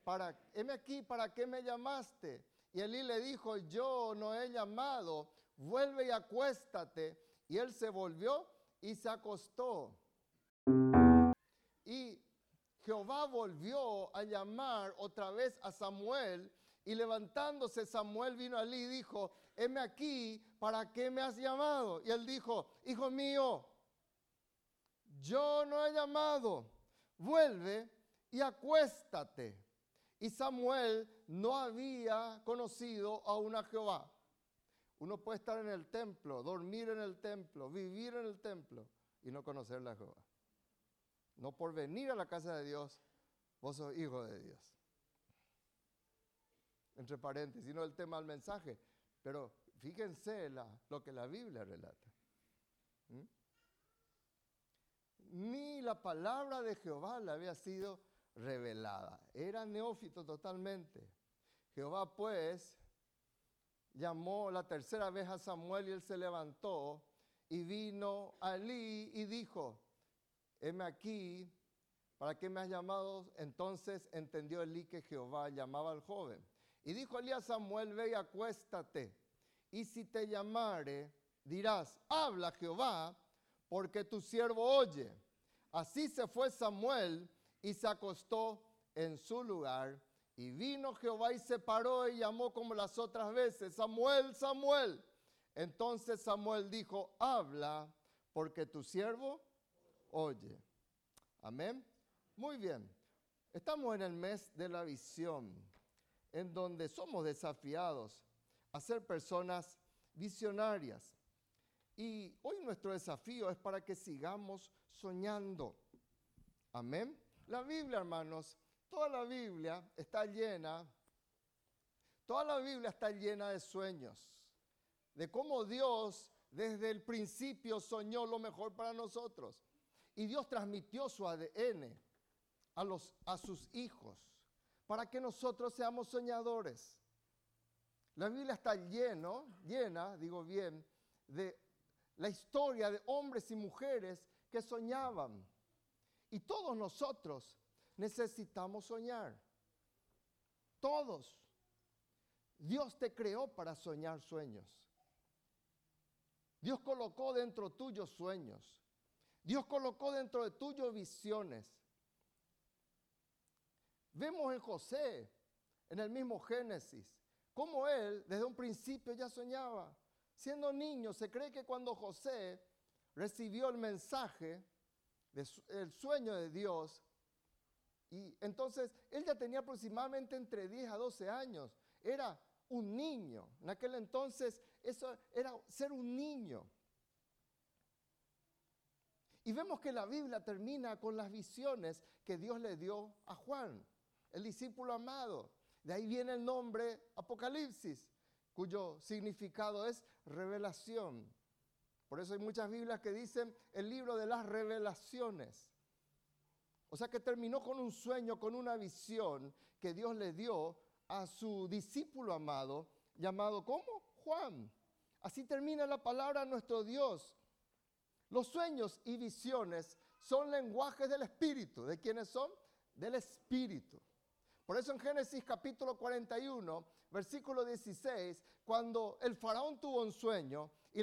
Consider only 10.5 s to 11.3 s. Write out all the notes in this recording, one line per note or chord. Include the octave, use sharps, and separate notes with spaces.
C3
E2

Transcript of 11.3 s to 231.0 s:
Y Jehová volvió a llamar otra vez a Samuel. Y levantándose Samuel vino a Elí y dijo, heme aquí, ¿para qué me has llamado? Y él dijo, hijo mío, yo no he llamado, vuelve y acuéstate. Y Samuel no había conocido a una Jehová. Uno puede estar en el templo, dormir en el templo, vivir en el templo y no conocer a Jehová. No por venir a la casa de Dios, vos sos hijo de Dios. Entre paréntesis, no el tema del mensaje, pero fíjense lo que la Biblia relata. ¿Mm? Ni la palabra de Jehová le había sido revelada. Era neófito totalmente. Jehová pues llamó la tercera vez a Samuel y él se levantó y vino a Elí y dijo, heme aquí, ¿para qué me has llamado? Entonces entendió Elí que Jehová llamaba al joven. Y dijo Elí a Samuel, ve y acuéstate, y si te llamare, dirás, habla Jehová, porque tu siervo oye. Así se fue Samuel y se acostó en su lugar. Y vino Jehová y se paró y llamó como las otras veces, Samuel, Samuel. Entonces Samuel dijo, habla, porque tu siervo oye. Amén. Muy bien. Estamos en el mes de la visión, en donde somos desafiados a ser personas visionarias. Y hoy nuestro desafío es para que sigamos soñando. Amén. La Biblia, hermanos, toda la Biblia está llena, toda la Biblia está llena de sueños de cómo Dios desde el principio soñó lo mejor para nosotros. Y Dios transmitió su ADN a, sus hijos para que nosotros seamos soñadores. La Biblia está lleno, llena, digo bien, de la historia de hombres y mujeres que soñaban. Y todos nosotros necesitamos soñar. Todos. Dios te creó para soñar sueños. Dios colocó dentro tuyo sueños. Dios colocó dentro de tuyo visiones. Vemos en José, en el mismo Génesis, cómo él desde un principio ya soñaba. Siendo niño, se cree que cuando José recibió el mensaje, del sueño de Dios, y entonces él ya tenía aproximadamente entre 10 a 12 años. Era un niño. En aquel entonces eso era ser un niño. Y vemos que la Biblia termina con las visiones que Dios le dio a Juan, el discípulo amado. De ahí viene el nombre Apocalipsis, cuyo significado es revelación. Por eso hay muchas Biblias que dicen el libro de las revelaciones. O sea que terminó con un sueño, con una visión que Dios le dio a su discípulo amado, llamado ¿cómo? Juan. Así termina la palabra nuestro Dios. Los sueños y visiones son lenguajes del Espíritu. ¿De quiénes son? Del Espíritu. Por eso en Génesis capítulo 41, versículo 16, cuando el faraón tuvo un sueño y